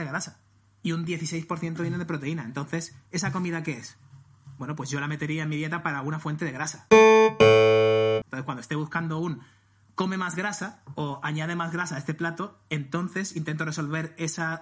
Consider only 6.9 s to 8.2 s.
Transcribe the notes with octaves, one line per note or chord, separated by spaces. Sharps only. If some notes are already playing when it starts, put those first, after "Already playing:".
A3
A2